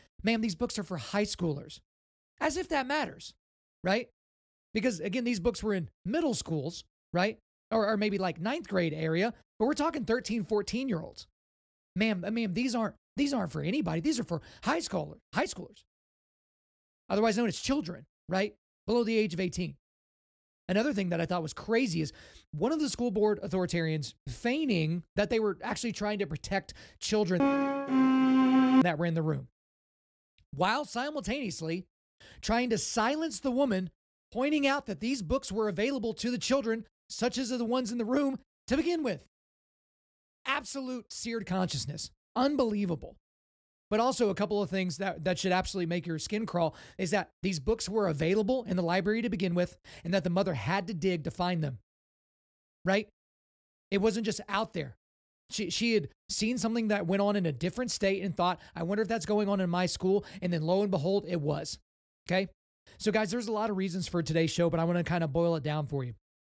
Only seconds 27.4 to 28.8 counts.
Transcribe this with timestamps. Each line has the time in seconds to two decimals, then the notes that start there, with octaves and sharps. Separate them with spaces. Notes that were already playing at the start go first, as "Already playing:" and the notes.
Already playing: C#4
27.90 C4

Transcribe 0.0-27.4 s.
ma'am, these books are for high schoolers. As if that matters, right? Because again, these books were in middle schools, right? Or, or maybe like ninth grade area, but we're talking 13, 14 year olds. Ma'am, uh, ma'am, these aren't these aren't for anybody. These are for high schoolers, high schoolers. Otherwise known as children, right? Below the age of 18. Another thing that I thought was crazy is one of the school board authoritarians feigning that they were actually trying to protect children